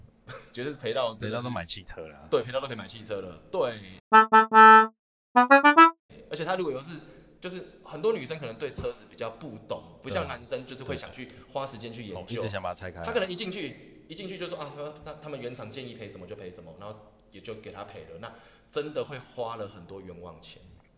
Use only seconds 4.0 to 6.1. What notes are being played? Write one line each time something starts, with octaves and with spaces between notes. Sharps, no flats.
A3
A3
A3
B3
C#4
D4
E4